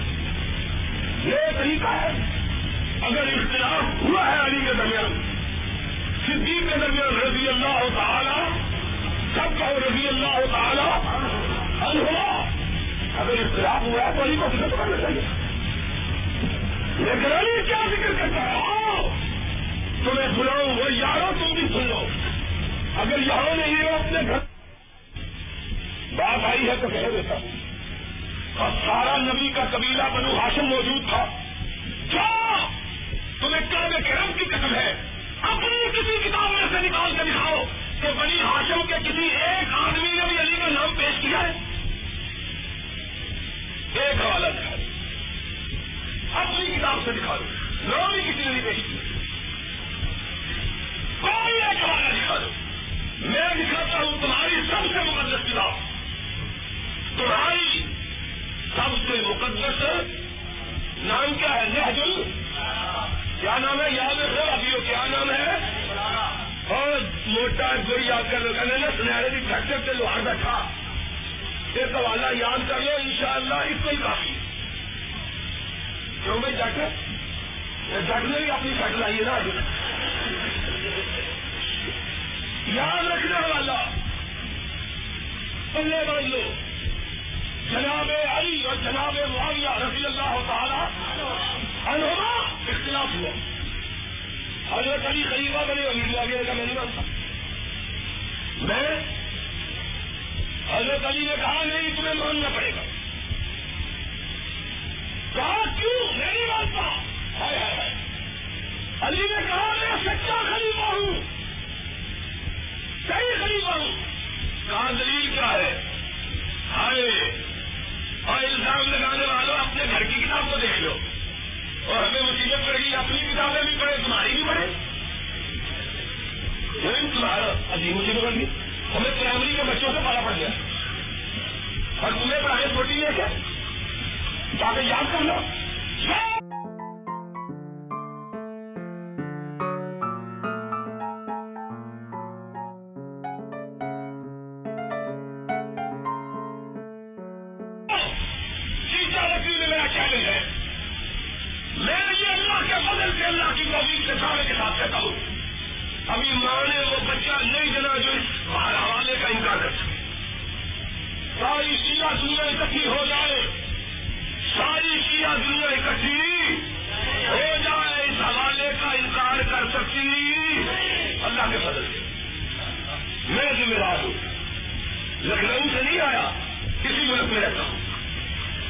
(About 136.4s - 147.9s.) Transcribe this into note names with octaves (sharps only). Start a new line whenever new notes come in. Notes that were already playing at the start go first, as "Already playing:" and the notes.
Already playing: F3
G#5 A#5
A3
A5 B5
F3 A#5 C6
B5 C#6
D3
A3 C6 D6
A3
F3
D3
F#3 C#6 D#6
A#2 D6 E6
A3 D#6 F6
D6 E6
A3
G#5 A#5
A3 G#5 A#5
G5 A5
A#2
F#3 A5 B5
F#3 G#5 A#5
C#3
F#5 G#5
A3
D5 E5
C#3 E5 F#5
C#3
A3 E5
F5
D5 E5
C#3
A3 E5 F#5
F5 G5
C#3
A#5 C6
A3
A3
F#3
A3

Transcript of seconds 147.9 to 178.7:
سیتا وکیل میں میرا چیلنج ہے میں یہ اللہ کے بدل سے اللہ کی توفیق سے دعوے کے ساتھ کہتا ہوں۔ ابھی ماں نے وہ بچہ نہیں جنا جو اس حوالے کا انکار کر سکے ساری شیعہ دنیا اکٹھی ہو جائے۔ ساری شیعہ دنیا اکٹھی ہو جائے، اس حوالے کا انکار کر سکتی۔ اللہ کے فضل سے۔ میں ذمہ دار ہوں۔ لکھنؤ سے نہیں آیا، کسی ملک میں رہتا ہوں۔